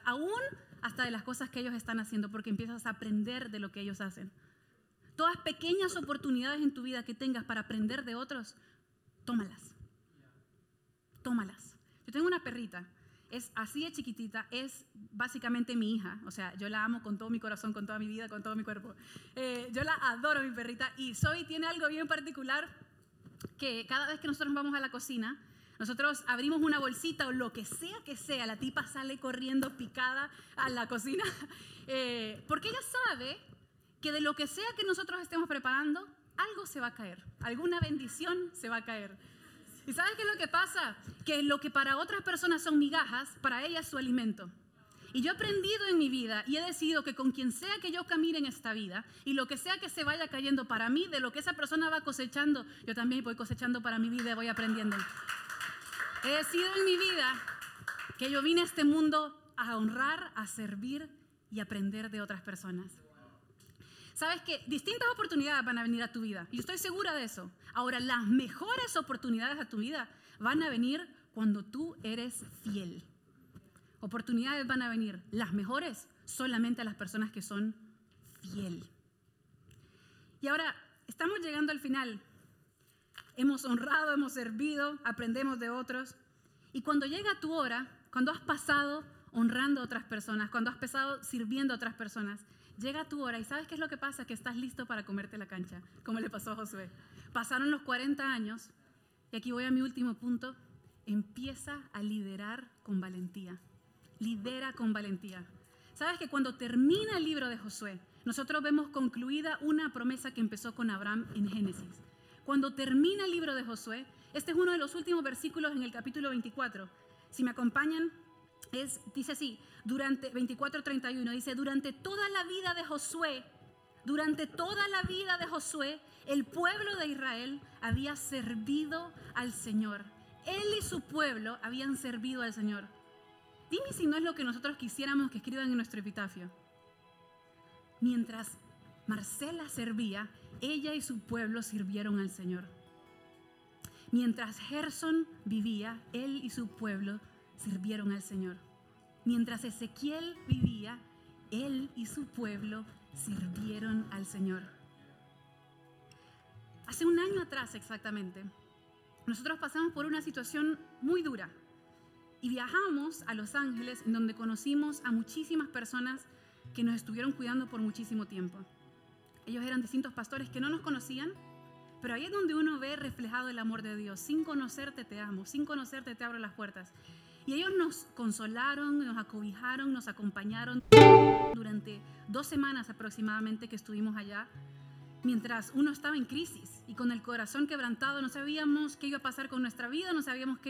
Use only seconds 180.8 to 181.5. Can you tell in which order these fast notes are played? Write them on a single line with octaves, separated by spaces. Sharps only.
A4 D4 G4